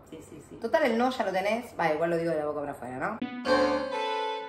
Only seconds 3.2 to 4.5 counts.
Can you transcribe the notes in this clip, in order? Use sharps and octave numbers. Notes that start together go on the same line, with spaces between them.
B3
D2 C#4 C5
A4 B4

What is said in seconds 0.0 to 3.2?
Sí, sí, sí. Total, el no ya lo tenés. Va, igual lo digo de la boca para afuera, ¿no?